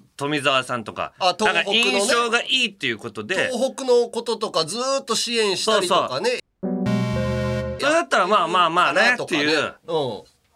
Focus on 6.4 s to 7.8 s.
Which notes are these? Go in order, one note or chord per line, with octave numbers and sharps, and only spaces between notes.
F#3 G3 B3
B2 G#3
D#2 C5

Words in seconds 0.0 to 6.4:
富澤さんとか。あ東北のね。印象がいいっていうことで。東北のこととかずーっと支援したりとかね。そうそう。